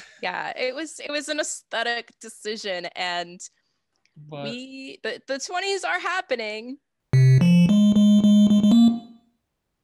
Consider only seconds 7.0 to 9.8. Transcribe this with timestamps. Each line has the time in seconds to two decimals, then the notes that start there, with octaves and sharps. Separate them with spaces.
7.13 C3
7.41 F3
7.69 G#3
7.96 G#3
8.23 G#3
8.50 G#3
8.63 G#3
8.71 A#3